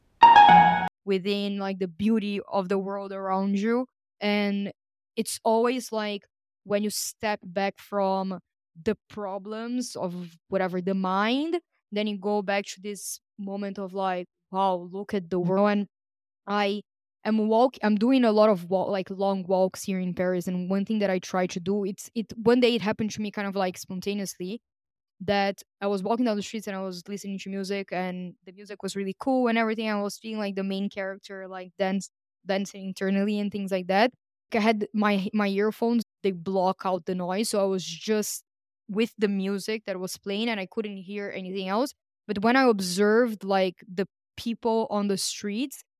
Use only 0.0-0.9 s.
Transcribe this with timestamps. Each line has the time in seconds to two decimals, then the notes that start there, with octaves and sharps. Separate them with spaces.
0.23 A#5
0.36 G#5
0.49 F2 F#5